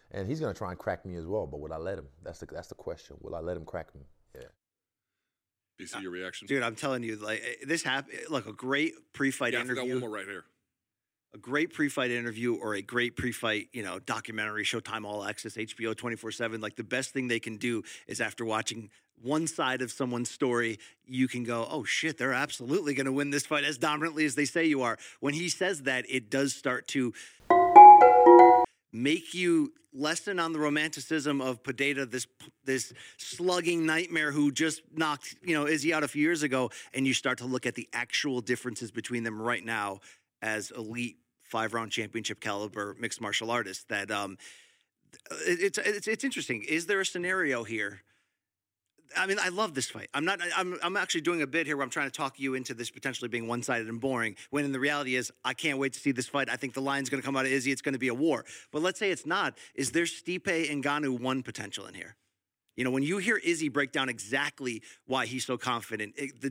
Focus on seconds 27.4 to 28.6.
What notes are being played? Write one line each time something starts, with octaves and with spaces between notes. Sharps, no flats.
F#4 F5
F#4 G#5
B4 F#5
F4
F#5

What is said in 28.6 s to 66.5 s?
make you lessen on the romanticism of Pereira, this this slugging nightmare who just knocked you know Izzy out a few years ago, and you start to look at the actual differences between them right now as elite five round championship caliber mixed martial artist. That um, it's it's it's interesting. Is there a scenario here? I mean, I love this fight. I'm not. I'm. I'm actually doing a bit here where I'm trying to talk you into this potentially being one sided and boring. When in the reality is, I can't wait to see this fight. I think the line's going to come out of Izzy. It's going to be a war. But let's say it's not. Is there Stipe and Ngannou one potential in here? You know, when you hear Izzy break down exactly why he's so confident, it- the